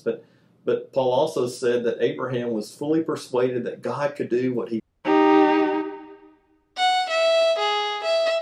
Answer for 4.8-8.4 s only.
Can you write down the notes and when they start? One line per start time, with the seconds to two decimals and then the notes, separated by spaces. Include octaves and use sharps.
5.05 D#4 G4
6.78 F#5
7.10 E5
7.59 G#4
8.04 E5